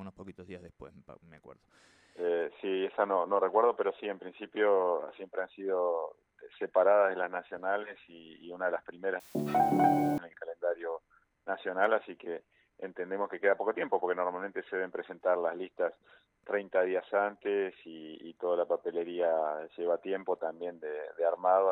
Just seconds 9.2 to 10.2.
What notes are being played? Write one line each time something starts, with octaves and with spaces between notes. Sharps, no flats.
D2
F#5
G5
D3 F#3
F#5
G5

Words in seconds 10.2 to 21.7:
en el calendario nacional, así que entendemos que queda poco tiempo, porque normalmente se deben presentar las listas 30 días antes y, toda la papelería lleva tiempo también de armado,